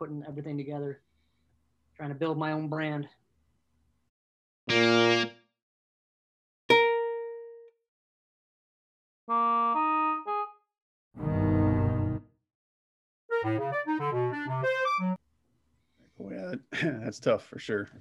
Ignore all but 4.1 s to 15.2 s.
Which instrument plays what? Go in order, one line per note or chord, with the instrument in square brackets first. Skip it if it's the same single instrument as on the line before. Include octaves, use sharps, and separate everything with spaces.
[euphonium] A#2 [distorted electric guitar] A#3
[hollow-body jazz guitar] A#4
[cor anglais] A#3
D#4
G#4
[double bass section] F#1 C2 G2 B2 D#3
[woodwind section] A#4
A2
C#3
D5
D#4
D3
B2
D4
C3
C5
D6
F#3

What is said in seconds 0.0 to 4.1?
putting everything together, trying to build my own brand.